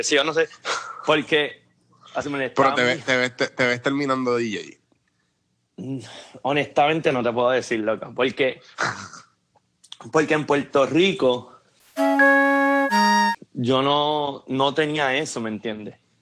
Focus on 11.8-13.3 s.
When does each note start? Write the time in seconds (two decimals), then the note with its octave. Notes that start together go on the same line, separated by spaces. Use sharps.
11.97 C#4 E5
12.19 C#5 G#6
12.90 G#3 A#5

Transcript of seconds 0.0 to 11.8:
sé yo, no sé. Porque... Pero te ves, te, ves, te ves terminando DJ. Honestamente no te puedo decir, loca, porque, porque en Puerto Rico